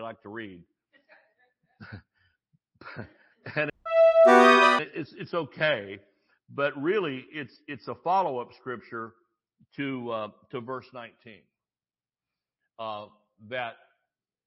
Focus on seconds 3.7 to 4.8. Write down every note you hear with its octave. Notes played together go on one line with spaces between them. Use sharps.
E5
B3 F#4 G4
D#6 G6
D5 B5